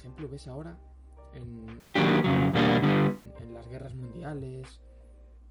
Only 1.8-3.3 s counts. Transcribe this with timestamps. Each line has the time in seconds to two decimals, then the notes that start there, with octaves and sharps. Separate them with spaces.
1.95 D#3 F#3 A#3 D4 G4
2.24 F2 C#3 F#3
2.53 E2 B2 G3 A#3 D4
2.82 D3 G3 B3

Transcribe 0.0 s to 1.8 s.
ejemplo, ves ahora en,